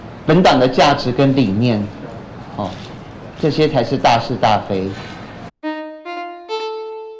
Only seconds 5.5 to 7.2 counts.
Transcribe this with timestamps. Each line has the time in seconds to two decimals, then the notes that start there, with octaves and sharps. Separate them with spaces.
5.63 D#4
6.05 F4
6.49 A4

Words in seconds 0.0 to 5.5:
本党的价值跟理念，哦，这些才是大是大非。